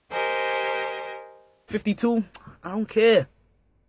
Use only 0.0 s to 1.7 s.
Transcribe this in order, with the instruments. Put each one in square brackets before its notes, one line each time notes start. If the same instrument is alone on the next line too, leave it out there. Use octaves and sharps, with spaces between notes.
[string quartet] G4 A#4 C5 D#5 G#5